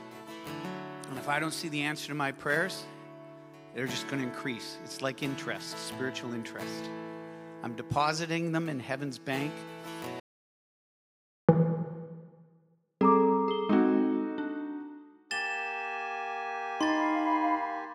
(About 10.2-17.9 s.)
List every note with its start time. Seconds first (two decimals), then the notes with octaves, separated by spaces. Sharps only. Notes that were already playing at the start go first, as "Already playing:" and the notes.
11.49 E3
13.01 G3 C4 G#4 A4 A#5 D6
13.48 G#4 G7
13.69 G#3 C4 D#4 F#4
14.38 D4
15.31 A#3 G4 G#5 A6 E7 G7
16.81 D#4 F5 B5 C6 A6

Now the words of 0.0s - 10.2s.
And if I don't see the answer to my prayers, they're just going to increase. It's like interest, spiritual interest. I'm depositing them in heaven's bank